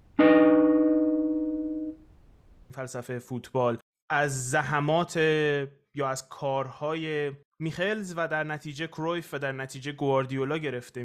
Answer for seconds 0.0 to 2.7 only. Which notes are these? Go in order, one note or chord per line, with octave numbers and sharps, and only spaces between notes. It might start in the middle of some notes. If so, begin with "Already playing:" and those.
D4 D#4 B4 D#5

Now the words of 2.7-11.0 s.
فلسفه فوتبال از زحمات یا از کارهای میخلز و در نتیجه کرویف و در نتیجه گواردیولا گرفته